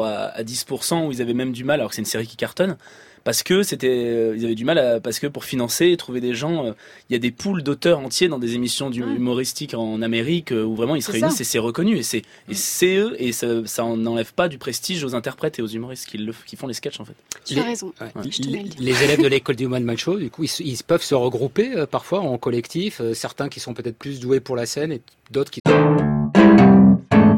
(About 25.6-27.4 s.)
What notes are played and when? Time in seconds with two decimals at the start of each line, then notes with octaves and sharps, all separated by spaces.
25.66 D#3 D4 A4 C5
25.98 D2
26.35 G3 G#3 E4 C5 B5
26.58 F2 C3 G3 F#5
27.11 E2 G#2 C#3 A3 D4